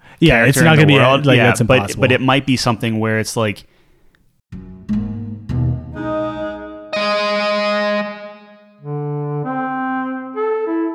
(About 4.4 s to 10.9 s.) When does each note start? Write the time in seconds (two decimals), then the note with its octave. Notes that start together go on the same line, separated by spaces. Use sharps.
4.52 F#2
4.89 G#2 A#3
5.49 D#2 B2
5.96 G#3 D#4
6.93 G#3 D#5
8.81 D3
9.44 C4
10.36 A4
10.67 E4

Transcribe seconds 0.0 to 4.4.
Yeah, character it's not gonna be a- world, like, yeah, that's but impossible. but it might be something where it's like